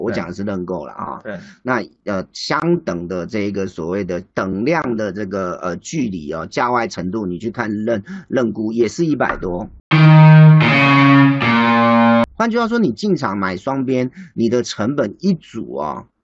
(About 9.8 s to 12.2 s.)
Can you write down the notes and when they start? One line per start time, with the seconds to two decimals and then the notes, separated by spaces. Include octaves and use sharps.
9.93 D#3
10.62 A#2
10.68 C#3
11.43 A#2